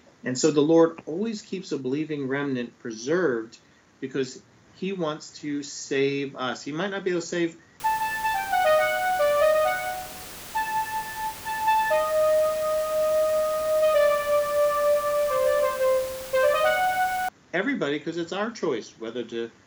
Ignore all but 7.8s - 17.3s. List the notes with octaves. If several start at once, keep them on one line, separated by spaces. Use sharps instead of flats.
A5
A5
A5
G5
F#5
D#5
F#5
D5
D#5
D#5
F#5
A5
A5
A5
D#5
D#5
D5
C5
D5
C5
C5
C5
D5
D#5
F#5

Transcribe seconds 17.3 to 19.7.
everybody because it's our choice whether to,